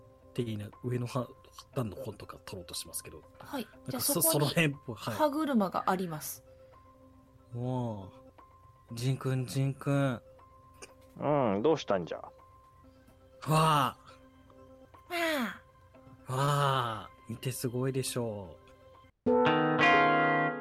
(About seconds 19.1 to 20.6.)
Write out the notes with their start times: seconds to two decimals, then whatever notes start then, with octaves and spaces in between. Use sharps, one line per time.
19.26 B3 A4 B4
19.46 D#3
19.79 D#3 C#4 F4
19.94 G#4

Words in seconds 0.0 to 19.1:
って言いな、上のは段の本とか取ろうとしますけど。はい。じゃあかそその辺っぽい。はい。歯車があります。もう、ジンくん、ジンくん。うん、どうしたんじゃ？わあああ、わあ見てすごいでしょ